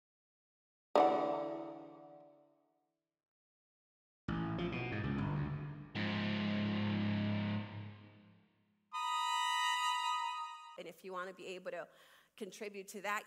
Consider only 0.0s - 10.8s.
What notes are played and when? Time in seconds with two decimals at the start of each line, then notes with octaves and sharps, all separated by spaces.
0.95 D3 E3 F#5
4.28 A1
4.58 F3
4.72 B2
4.92 G#2
5.03 C#2
5.18 G1
5.35 D2
5.95 G#2 F3
8.94 A#5 B5 D#6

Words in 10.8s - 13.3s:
And if you want to be able to contribute to that,